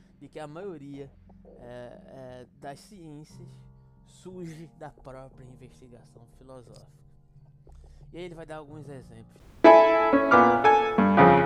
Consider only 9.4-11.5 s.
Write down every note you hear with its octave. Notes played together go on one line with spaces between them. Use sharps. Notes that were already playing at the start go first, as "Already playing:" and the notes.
E4 A4 E5 G#5 B5
C#4
A#2 B3 D6 F6
A4 G#5
G2
F2 C#3 F3 C4